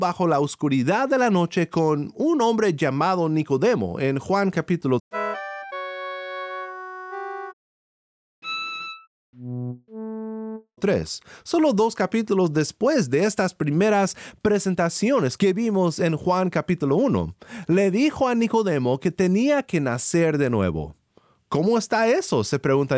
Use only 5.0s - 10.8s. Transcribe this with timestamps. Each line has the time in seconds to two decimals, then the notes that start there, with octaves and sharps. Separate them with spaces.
5.13 G#3 B4 E5
5.34 D5 G5
5.72 F#4 C#5
7.11 G4
8.44 E6
9.36 B2
9.90 A3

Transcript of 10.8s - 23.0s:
3, solo dos capítulos después de estas primeras presentaciones que vimos en Juan capítulo 1, le dijo a Nicodemo que tenía que nacer de nuevo. ¿Cómo está eso? se pregunta